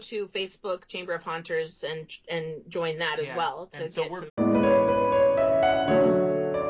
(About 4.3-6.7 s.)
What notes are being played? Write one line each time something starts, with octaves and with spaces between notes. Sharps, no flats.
A2 G#3 B3 D5
B4
C#5
B4
C#5
E5
F#5
D3 F#3 A3 C#5
D5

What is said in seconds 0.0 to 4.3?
to Facebook Chamber of Haunters and and join that yeah, as well to get so some